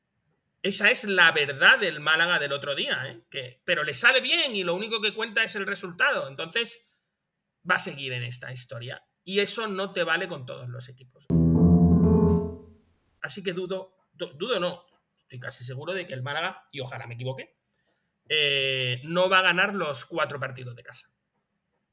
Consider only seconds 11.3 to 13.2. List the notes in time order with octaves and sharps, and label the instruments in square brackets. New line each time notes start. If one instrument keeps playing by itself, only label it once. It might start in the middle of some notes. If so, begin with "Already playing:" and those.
Already playing: [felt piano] E2 C3 E3
F2 F3
G#3
A3
G#3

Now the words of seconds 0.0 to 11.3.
Esa es la verdad del Málaga del otro día, ¿eh? que, pero le sale bien y lo único que cuenta es el resultado. Entonces va a seguir en esta historia y eso no te vale con todos los equipos.